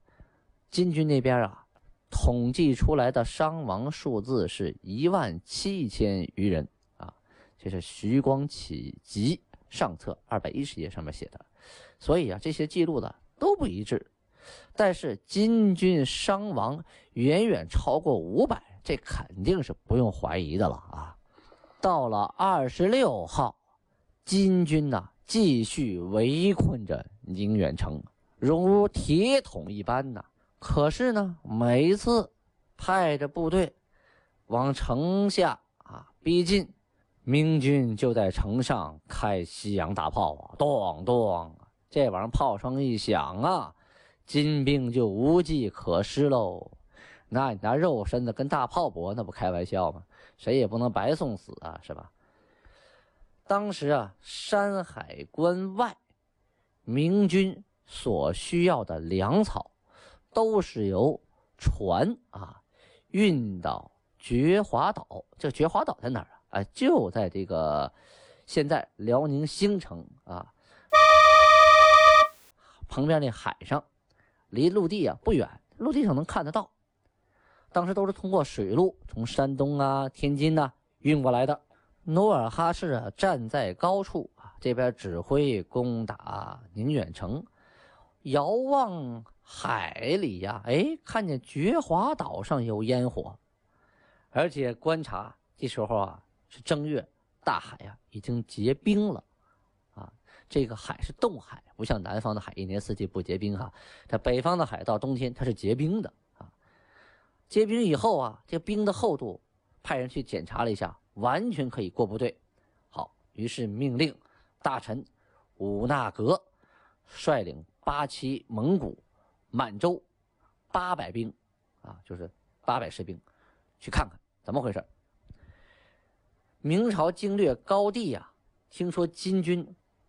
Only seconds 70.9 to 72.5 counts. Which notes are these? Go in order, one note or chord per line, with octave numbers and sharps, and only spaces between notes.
D#5 D6